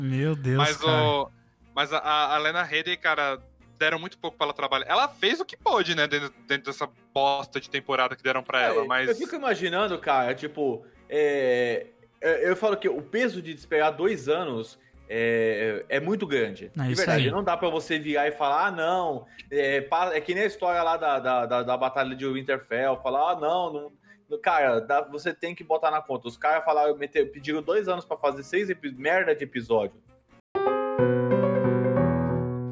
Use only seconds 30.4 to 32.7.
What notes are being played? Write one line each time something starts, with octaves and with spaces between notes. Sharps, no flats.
G4
C4 G#4
B2 B4
G3 C5
C#5
C5
B2
C5
E2 C#5
B2